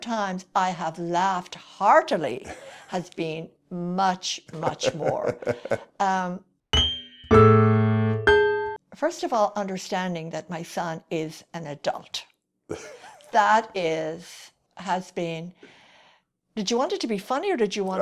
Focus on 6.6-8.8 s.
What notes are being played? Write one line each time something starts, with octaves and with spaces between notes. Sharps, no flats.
F#7 G7
A2 G#4 A4 D6 E6
G#4 A5 G6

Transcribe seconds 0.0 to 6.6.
times I have laughed heartily has been much, much more. Um,